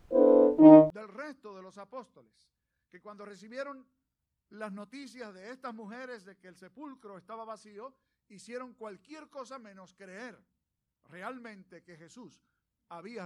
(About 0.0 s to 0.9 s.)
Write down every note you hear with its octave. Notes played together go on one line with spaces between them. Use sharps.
B3 D4 E4 A4 B4 C5
D#3 D4 D#4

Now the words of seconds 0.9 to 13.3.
del resto de los apóstoles, que cuando recibieron las noticias de estas mujeres de que el sepulcro estaba vacío, hicieron cualquier cosa menos creer realmente que Jesús había